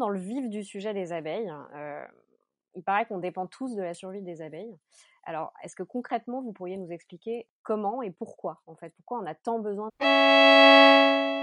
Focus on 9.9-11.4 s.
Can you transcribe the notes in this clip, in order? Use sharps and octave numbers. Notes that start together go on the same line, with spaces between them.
C#4 E5